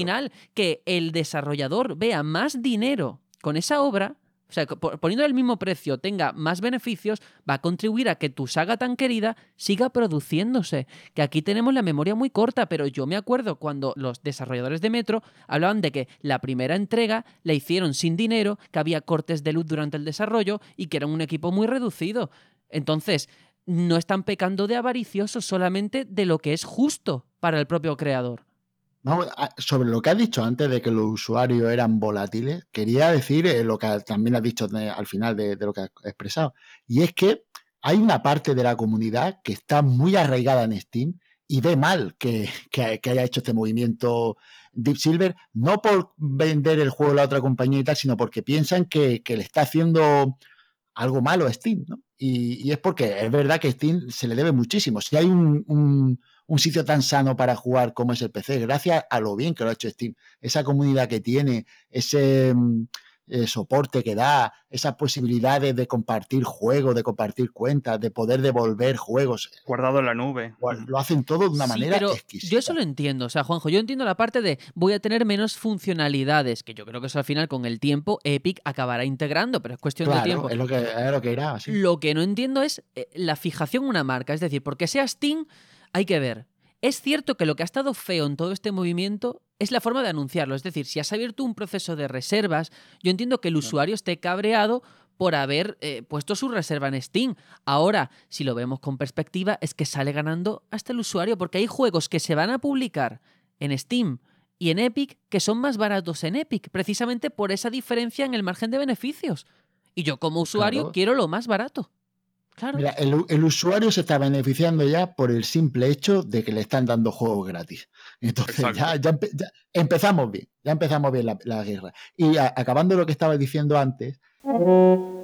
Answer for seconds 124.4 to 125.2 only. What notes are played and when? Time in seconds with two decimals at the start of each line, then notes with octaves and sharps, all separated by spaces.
124.47 C#4
124.52 A#3
124.57 F3
124.63 F#3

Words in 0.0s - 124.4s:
final, que el desarrollador vea más dinero con esa obra, o sea, po- poniendo el mismo precio, tenga más beneficios, va a contribuir a que tu saga tan querida siga produciéndose. Que aquí tenemos la memoria muy corta, pero yo me acuerdo cuando los desarrolladores de Metro hablaban de que la primera entrega la hicieron sin dinero, que había cortes de luz durante el desarrollo y que era un equipo muy reducido. Entonces, no están pecando de avariciosos solamente de lo que es justo para el propio creador. Vamos, sobre lo que has dicho antes de que los usuarios eran volátiles, quería decir eh, lo que también has dicho al final de, lo que has expresado. Y es que hay una parte de la comunidad que está muy arraigada en Steam y ve mal que, que- haya hecho este movimiento Deep Silver, no por vender el juego a la otra compañía y tal, sino porque piensan que, le está haciendo algo malo a Steam, ¿no? Y, es porque es verdad que Steam se le debe muchísimo. Si hay un- un sitio tan sano para jugar como es el PC, gracias a lo bien que lo ha hecho Steam, esa comunidad que tiene, ese mm, eh, soporte que da, esas posibilidades de compartir juegos, de compartir cuentas, de poder devolver juegos, Guardado en la nube. lo hacen todo de una Sí, manera pero exquisita. Yo eso lo entiendo. O sea, Juanjo, yo entiendo la parte de voy a tener menos funcionalidades, que yo creo que eso al final con el tiempo Epic acabará integrando, pero es cuestión de tiempo. Es lo que, es lo que irá. así. Lo que no entiendo es eh, la fijación en una marca. Es decir, porque sea Steam, hay que ver. Es cierto que lo que ha estado feo en todo este movimiento es la forma de anunciarlo. Es decir, si has abierto un proceso de reservas, yo entiendo que el usuario esté cabreado por haber eh, puesto su reserva en Steam. Ahora, si lo vemos con perspectiva, es que sale ganando hasta el usuario, porque hay juegos que se van a publicar en Steam y en Epic que son más baratos en Epic, precisamente por esa diferencia en el margen de beneficios. Y yo como usuario Claro. quiero lo más barato. Claro. Mira, el, el usuario se está beneficiando ya por el simple hecho de que le están dando juegos gratis. Entonces ya, ya empe- ya empezamos bien, ya empezamos bien la, la guerra. Y a- acabando lo que estaba diciendo antes,